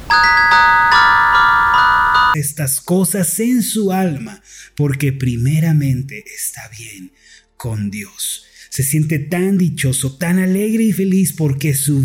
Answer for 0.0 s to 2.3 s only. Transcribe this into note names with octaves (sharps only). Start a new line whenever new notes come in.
A#5 D#6 F#6 G#6
B6
G#6
A#5 D#6 F#6 G#6
B5 D6 F6 A6
B5 D6 F6
B5 D#6 F#6
B5 D#6 F#6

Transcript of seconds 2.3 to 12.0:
estas cosas en su alma porque primeramente está bien con Dios se siente tan dichoso, tan alegre y feliz porque su